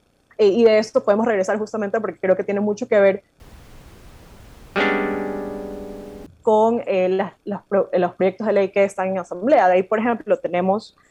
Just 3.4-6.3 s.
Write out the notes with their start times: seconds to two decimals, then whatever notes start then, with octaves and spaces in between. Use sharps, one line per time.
4.76 G3 G#3 B3 C#4 D4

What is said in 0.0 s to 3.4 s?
E, y de esto podemos regresar justamente porque creo que tiene mucho que ver